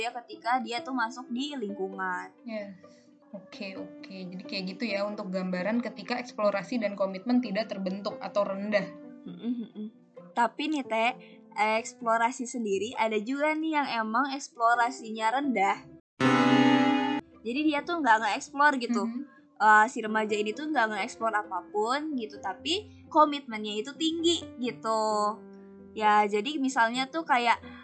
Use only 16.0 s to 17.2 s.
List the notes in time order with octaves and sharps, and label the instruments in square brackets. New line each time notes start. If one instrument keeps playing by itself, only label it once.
[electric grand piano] C3 B3 [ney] D4 [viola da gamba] G#4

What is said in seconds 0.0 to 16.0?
ya ketika dia tuh masuk di lingkungan. Yes. Oke, oke. Jadi kayak gitu ya untuk gambaran ketika eksplorasi dan komitmen tidak terbentuk atau rendah. Tapi nih Teh, eksplorasi sendiri ada juga nih yang emang eksplorasinya rendah.